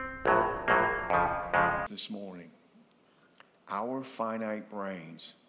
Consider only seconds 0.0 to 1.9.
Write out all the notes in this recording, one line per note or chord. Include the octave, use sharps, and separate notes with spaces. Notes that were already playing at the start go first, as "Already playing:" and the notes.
Already playing: C4
A#1 A2 F#3
A#1 A2 F#3 A#3
F2 C#3 F3
F2 C#3 F3 G#3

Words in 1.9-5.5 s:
this morning. Our finite brains